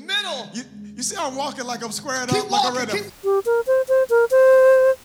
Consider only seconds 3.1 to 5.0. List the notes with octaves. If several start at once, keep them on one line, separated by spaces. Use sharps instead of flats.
G4
A#4
C5
C5
A#4
C5